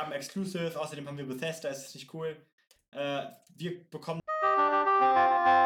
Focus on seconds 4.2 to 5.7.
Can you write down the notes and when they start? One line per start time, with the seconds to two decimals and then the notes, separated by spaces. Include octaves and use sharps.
4.28 D#5
4.42 G4
4.57 D4
4.72 G4
4.86 G4
5.00 C4
5.16 F4
5.30 F4
5.45 C4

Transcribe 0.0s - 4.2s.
haben Exclusive, außerdem haben wir Bethesda, ist das nicht cool? Äh, wir bekommen